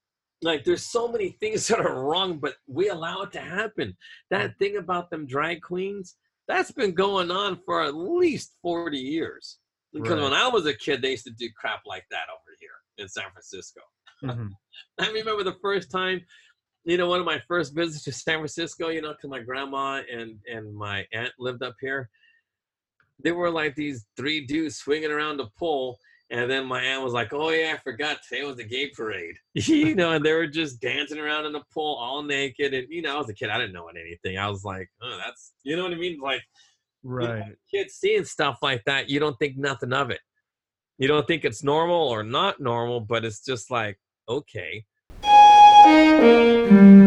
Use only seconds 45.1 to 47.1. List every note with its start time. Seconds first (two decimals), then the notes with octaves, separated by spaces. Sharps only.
45.25 G#5
45.87 D#4
46.21 A#3
46.67 G3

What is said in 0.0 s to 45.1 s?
Like there's so many things that are wrong, but we allow it to happen. That thing about them drag queens, that's been going on for at least 40 years. Because right. when I was a kid, they used to do crap like that over here in San Francisco. Mm-hmm. I remember the first time, you know, one of my first visits to San Francisco, you know, because my grandma and, and my aunt lived up here. There were like these three dudes swinging around the pole and then my aunt was like, "Oh yeah, I forgot today was the gay parade." you know, and they were just dancing around in the pool all naked. And you know, I was a kid, I didn't know anything. I was like, "Oh, that's," you know what I mean? Like, right? You know, kids seeing stuff like that, you don't think nothing of it. You don't think it's normal or not normal, but it's just like, okay.